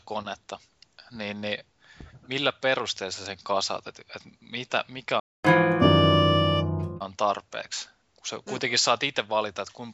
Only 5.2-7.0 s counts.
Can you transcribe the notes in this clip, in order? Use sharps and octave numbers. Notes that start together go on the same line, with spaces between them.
G#2 E3 F3 C5
F#2 D#3 D5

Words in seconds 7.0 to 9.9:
on tarpeeksi? Kun sä kuitenkin saat itse valita, että kuinka